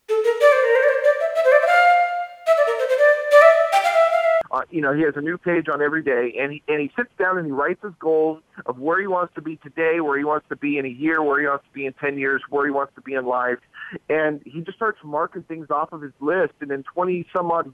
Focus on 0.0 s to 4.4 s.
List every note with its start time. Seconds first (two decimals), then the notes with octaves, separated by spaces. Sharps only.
0.09 A4
0.24 A#4
0.41 D5
0.52 C5
0.64 A#4
0.75 C5
0.83 D5
0.89 C5
1.04 D5
1.20 E5
1.35 E5
1.45 C5
1.52 D5
1.62 E5
1.67 F5
2.47 E5
2.57 D5
2.67 A#4
2.79 C5
2.89 C5
2.98 D5
3.32 D5
3.42 E5
3.73 G5
3.84 F5
3.94 E5
4.12 F5
4.24 E5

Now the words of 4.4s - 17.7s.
uh, you know, he has a new page on every day, and he and he sits down and he writes his goals of where he wants to be today, where he wants to be in a year, where he wants to be in ten years, where he wants to be in life, and he just starts marking things off of his list, and in twenty some odd